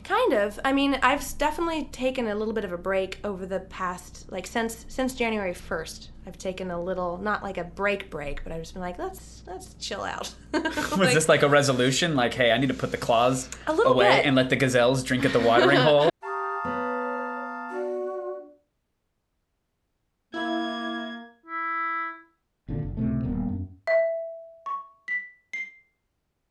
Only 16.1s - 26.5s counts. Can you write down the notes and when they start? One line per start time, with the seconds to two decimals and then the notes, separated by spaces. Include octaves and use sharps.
16.22 G4 F5 A5 A#5 C#6 D#6
16.65 B3 C#5
17.70 D4 F#4 D5
20.34 A#3 E4 G#6
21.46 E4
22.68 G#1 A#2 D3
22.83 F#1
22.97 C#2 A2 C3 A3
23.24 D#1 G2 A#3 B3
23.49 F#2
23.87 E5
24.66 C#6
25.08 B6
25.53 C7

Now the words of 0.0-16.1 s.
Kind of. I mean, I've definitely taken a little bit of a break over the past, like since since January first. I've taken a little, not like a break break, but I've just been like, let's let's chill out. Was this like a resolution? Like, hey, I need to put the claws A little away bit. and let the gazelles drink at the watering hole.